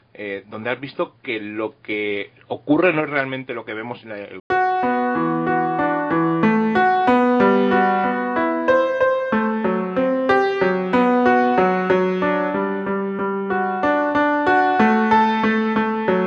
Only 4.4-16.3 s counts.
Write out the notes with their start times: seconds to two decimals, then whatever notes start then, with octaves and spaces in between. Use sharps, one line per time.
4.50 F#4
4.83 B3
5.15 E3
5.47 F#4
5.79 D4
6.11 E3
6.43 A3
6.75 F#4
7.07 B3
7.40 G3
7.71 F#4
8.04 B3
8.36 E4
8.68 C5
9.01 C5
9.32 A3
9.64 F#3
9.96 C4
10.29 G4
10.61 F#3
10.93 B3
11.26 F#4
11.58 F#3
11.90 F#3
12.22 D4
12.54 G3
12.86 G3
13.19 G3
13.50 F#4
13.83 D4
14.15 D4
14.47 F#4
14.79 A3
15.11 A4
15.43 A3
15.76 A3
16.08 F#3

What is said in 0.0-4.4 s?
eh, donde has visto que lo que ocurre no es realmente lo que vemos en,